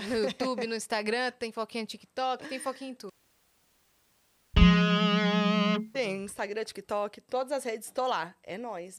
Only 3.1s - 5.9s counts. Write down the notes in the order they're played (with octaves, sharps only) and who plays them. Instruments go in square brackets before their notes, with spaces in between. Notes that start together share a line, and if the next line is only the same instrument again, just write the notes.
[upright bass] F3 F#3 [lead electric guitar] G#3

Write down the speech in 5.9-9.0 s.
Tem Instagram, TikTok, todas as redes, tô lá. É nóis.